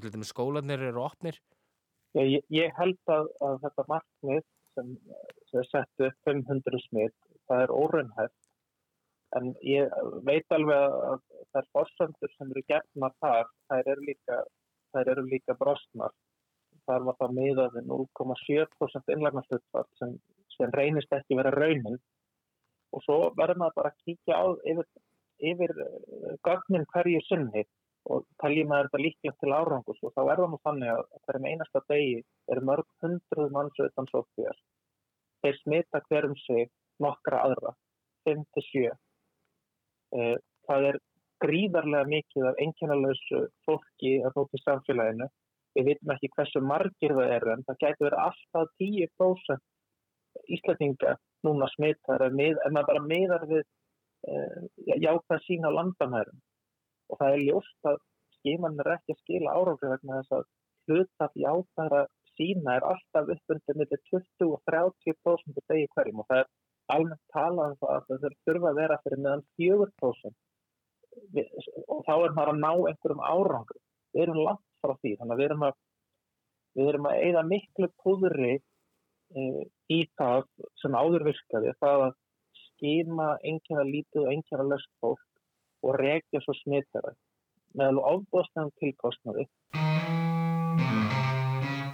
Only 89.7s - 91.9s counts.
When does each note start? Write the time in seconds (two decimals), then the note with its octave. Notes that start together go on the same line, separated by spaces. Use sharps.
89.75 D#3
89.96 E3
90.79 C3
90.89 A2
91.00 G#2
91.10 C3
91.62 C#3